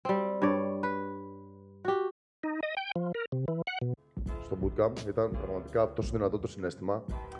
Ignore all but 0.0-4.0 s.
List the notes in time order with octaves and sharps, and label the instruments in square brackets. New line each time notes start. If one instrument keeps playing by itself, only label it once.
[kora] G3 C4
G2 C#5 D5
B4
F#4 G4
[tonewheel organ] D#4
D#5
G5
F3
A#4
C3
E3
F#5
B2